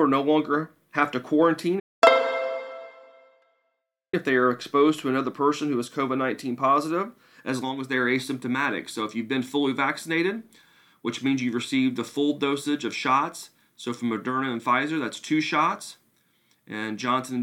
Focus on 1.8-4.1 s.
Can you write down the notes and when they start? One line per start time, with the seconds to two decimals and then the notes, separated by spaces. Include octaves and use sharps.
2.03 C5 E5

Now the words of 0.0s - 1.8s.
are no longer have to quarantine